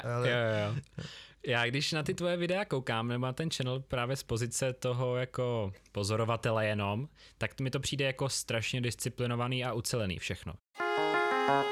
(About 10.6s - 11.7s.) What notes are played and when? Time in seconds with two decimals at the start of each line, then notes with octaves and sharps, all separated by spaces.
10.80 F4 G#4
10.98 D#3
11.14 F4
11.31 C4
11.48 C#3